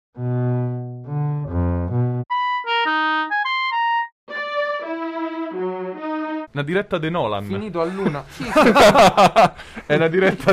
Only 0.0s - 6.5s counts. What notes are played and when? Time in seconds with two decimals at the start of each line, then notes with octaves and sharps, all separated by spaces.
0.18 B2
1.07 D3
1.49 F2
1.92 B2
2.30 B5
2.66 A#4
2.86 D#4
3.31 G#5
3.45 C6
3.72 A#5
4.30 D5
4.85 E4
5.55 F#3
5.98 D#4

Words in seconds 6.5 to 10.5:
Una diretta de Nolan. Finito a luna. Sì, sì, è una diretta